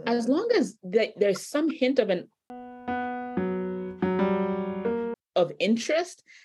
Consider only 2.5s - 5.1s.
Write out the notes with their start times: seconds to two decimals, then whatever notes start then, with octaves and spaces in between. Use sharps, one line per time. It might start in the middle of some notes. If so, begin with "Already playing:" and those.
Already playing: B3
2.88 B3
3.37 F#3
4.02 F#3
4.19 G3
4.85 A#3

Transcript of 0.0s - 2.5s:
As long as th- there's some hint of an